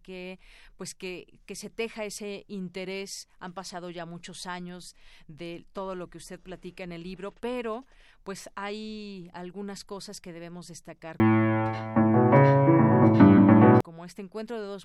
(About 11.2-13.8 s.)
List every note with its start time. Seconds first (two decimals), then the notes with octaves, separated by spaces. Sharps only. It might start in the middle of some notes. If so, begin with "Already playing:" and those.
Already playing: A2
11.96 A2
12.14 B2
12.32 C#3
12.67 E3
12.79 A2
12.90 B2
13.02 A2
13.20 G2
13.38 G2
13.48 A2
13.61 B2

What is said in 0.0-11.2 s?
que pues que que se teja ese interés. Han pasado ya muchos años de todo lo que usted platica en el libro, pero pues hay algunas cosas que debemos destacar,